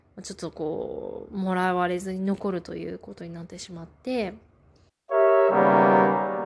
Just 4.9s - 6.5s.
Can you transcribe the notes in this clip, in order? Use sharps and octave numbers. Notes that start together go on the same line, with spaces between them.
G4 A#4 C#5 E5
D#2 C#3 F#3 G3 A#3 B3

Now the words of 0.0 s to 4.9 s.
ちょっとこう、もらわれずに残るということになってしまって、